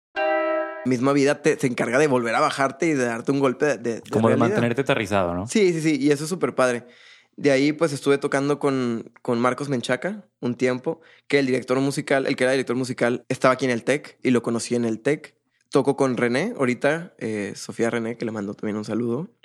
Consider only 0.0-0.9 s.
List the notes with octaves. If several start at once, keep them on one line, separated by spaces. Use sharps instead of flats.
E4 G4 D#5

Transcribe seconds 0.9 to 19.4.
misma vida te, se encarga de volver a bajarte y de darte un golpe de... de como de, de mantenerte aterrizado, ¿no? Sí, sí, sí. Y eso es súper padre. De ahí pues estuve tocando con, con Marcos Menchaca un tiempo, que el director musical, el que era director musical, estaba aquí en el TEC y lo conocí en el TEC. Toco con René ahorita, eh, Sofía René, que le mando también un saludo.